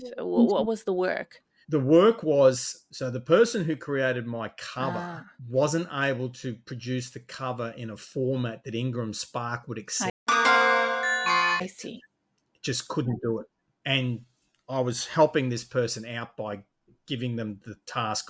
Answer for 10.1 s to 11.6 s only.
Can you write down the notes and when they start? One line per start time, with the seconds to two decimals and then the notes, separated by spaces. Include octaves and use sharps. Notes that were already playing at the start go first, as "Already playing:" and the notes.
10.28 A#3 D6 D#6 F#6
10.45 C5 F5 F#5
11.03 A6
11.26 F3 C#6 C7